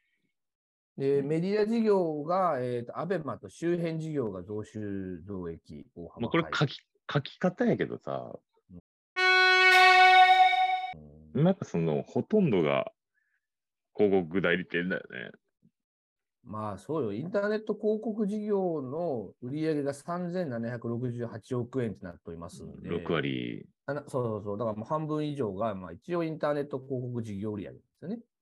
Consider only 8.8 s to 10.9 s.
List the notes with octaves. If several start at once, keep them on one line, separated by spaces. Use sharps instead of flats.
F#4
F#5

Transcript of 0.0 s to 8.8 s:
でメディア事業が、えっ、と、アベマと周辺事業が増収増益大幅まあ、これ書き、き、書き方やけどさ、